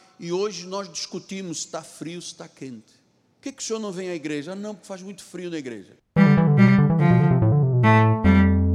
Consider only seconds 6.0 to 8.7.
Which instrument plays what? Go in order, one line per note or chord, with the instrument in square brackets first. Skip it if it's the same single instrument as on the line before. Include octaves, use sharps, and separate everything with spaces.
[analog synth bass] E3 [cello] G3
[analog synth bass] D3
E3
D3
[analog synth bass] B2 [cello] G3
[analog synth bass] C3
D3
E3
[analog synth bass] D3 [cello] F3
[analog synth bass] B2
D3
C3
A2
D3
C3
B2
[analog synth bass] A2 [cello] A3
[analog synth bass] F2 [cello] G3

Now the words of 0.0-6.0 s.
E hoje nós discutimos se está frio, se está quente. Por que, que o senhor não vem à igreja? Não, porque faz muito frio na igreja.